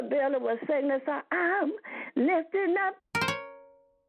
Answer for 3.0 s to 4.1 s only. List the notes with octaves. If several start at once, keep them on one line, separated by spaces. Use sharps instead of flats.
A#4
C5
C#5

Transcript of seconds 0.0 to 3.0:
Bella was singing that song, I'm lifting up